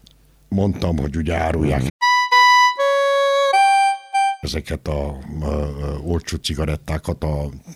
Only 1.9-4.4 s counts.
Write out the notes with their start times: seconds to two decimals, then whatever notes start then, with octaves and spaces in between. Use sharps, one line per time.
2.02 B5
2.32 B5
2.79 C#5
3.53 G5
4.14 G5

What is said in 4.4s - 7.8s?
ezeket a, a, a olcsó cigarettákat, a